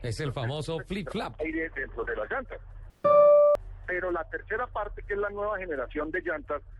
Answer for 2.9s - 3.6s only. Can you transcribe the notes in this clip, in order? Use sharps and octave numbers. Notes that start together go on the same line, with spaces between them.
D5